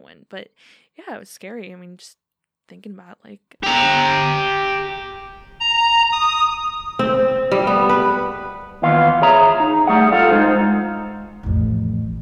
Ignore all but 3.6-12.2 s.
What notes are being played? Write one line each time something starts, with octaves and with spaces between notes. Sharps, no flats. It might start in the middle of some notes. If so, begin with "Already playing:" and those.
G4 A#5
A#5
D#6
C4
G3
B3
B4
D#2 E3 B3 F4 F5
G#4 C#5 E5 A#5
D#4
G3 A3 G#4 F#5
F4 A4 F5 F#5
G#3 D#4 C5
A1 F2